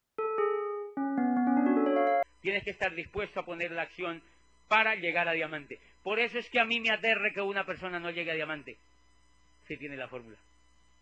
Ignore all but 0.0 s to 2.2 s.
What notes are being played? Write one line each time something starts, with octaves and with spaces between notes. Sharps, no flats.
A4
G#4
C#4
B3
B3
C#4
D4
F#4
A4
C#5
F5
F5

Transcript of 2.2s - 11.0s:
Tienes que estar dispuesto a poner la acción para llegar a diamante. Por eso es que a mí me aterre que una persona no llegue a diamante si tiene la fórmula.